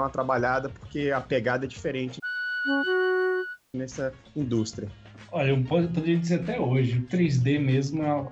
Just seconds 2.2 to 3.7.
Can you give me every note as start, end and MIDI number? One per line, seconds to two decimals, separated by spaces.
2.22 3.51 90
2.66 2.85 61
2.85 3.40 66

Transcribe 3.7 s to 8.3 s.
nessa indústria. Olha, eu po- poderia dizer até hoje, o 3D mesmo é uma-